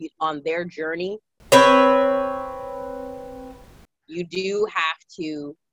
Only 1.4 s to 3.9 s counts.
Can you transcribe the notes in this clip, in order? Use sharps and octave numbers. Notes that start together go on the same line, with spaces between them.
C4 B4 C#5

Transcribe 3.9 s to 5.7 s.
you do have to